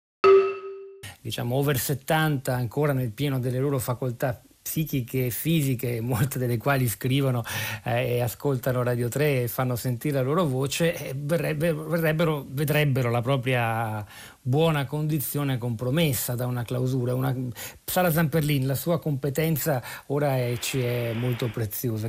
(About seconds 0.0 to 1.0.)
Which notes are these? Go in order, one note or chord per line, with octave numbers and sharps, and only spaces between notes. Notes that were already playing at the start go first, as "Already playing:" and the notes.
G4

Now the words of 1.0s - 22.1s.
diciamo over 70 ancora nel pieno delle loro facoltà psichiche e fisiche, molte delle quali scrivono eh, e ascoltano Radio 3 e fanno sentire la loro voce, eh, verrebbero, vedrebbero la propria buona condizione compromessa da una clausura. Una... Sara Zamperlin, la sua competenza ora è, ci è molto preziosa.